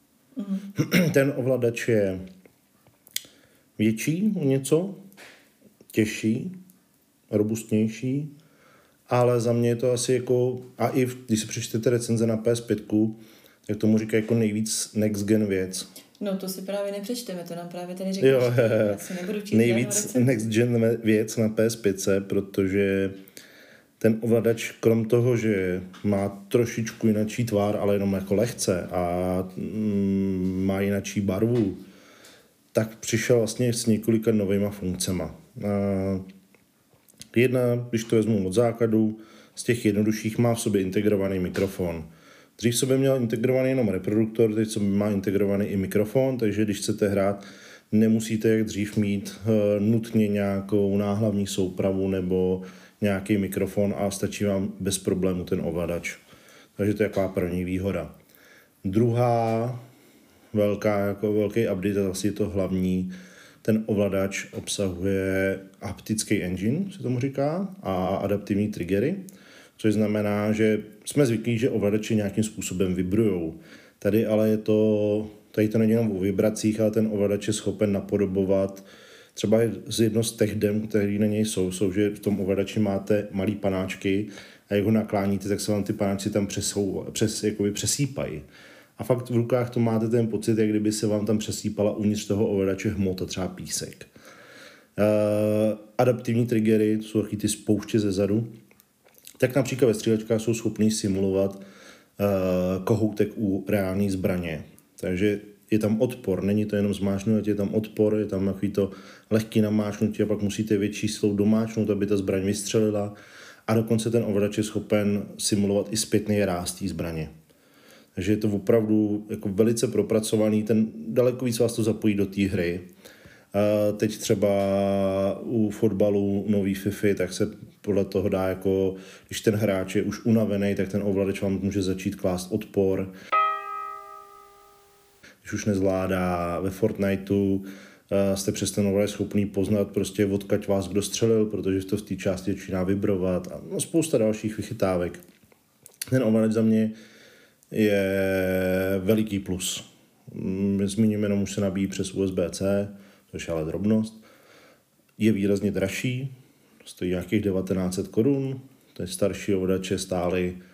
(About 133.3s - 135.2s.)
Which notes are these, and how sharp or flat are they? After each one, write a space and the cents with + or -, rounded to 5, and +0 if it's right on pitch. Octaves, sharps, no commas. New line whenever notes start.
G4 +45 D#5 +35